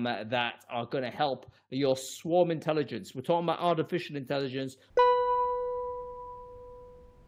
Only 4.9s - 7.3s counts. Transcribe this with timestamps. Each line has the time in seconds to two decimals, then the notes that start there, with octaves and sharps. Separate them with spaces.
4.97 B4 B5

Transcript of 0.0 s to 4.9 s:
that are going to help your swarm intelligence. We're talking about artificial intelligence.